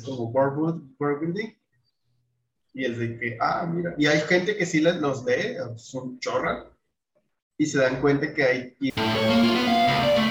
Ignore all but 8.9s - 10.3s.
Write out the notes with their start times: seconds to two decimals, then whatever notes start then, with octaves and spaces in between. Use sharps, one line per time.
8.97 A2
9.16 C#5
9.30 A#3
9.44 F4
9.55 B3
9.67 F5
9.88 C#2
10.03 D5
10.16 A3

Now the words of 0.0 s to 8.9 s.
como world, build- world building. Y es de que, ah, mira, y hay gente que sí los lee, son chorra, y se dan cuenta que hay, y